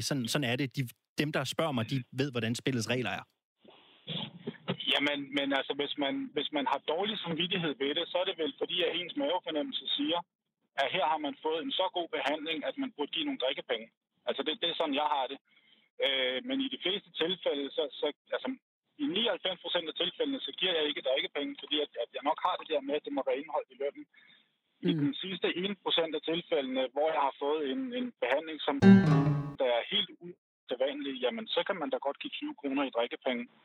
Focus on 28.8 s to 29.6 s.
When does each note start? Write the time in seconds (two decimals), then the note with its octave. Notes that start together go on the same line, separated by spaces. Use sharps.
28.82 A#2 G3
29.04 D3 D#3
29.11 C#3
29.26 D3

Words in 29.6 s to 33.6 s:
der er helt usædvanlig, jamen så kan man da godt give 20 kroner i drikkepenge.